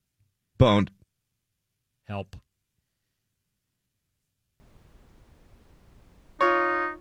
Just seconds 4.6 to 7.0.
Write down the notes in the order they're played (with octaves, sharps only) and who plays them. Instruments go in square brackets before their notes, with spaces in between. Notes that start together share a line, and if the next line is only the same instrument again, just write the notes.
[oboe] D#4 [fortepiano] F4 C#5